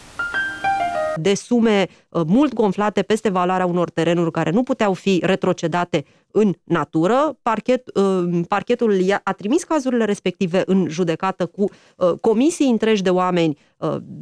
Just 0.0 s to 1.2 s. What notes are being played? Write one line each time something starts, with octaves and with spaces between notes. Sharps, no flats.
F6
G6
G5
F5
D#5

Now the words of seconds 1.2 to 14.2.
de sume uh, mult gonflate peste valoarea unor terenuri care nu puteau fi retrocedate în natură. Parchet, uh, parchetul i-a- a trimis cazurile respective în judecată cu uh, comisii întregi de oameni uh,